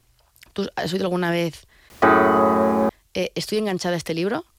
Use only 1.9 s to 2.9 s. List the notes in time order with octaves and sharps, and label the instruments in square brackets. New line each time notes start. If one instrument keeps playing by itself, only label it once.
[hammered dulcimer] F#2 A2 G#4 B5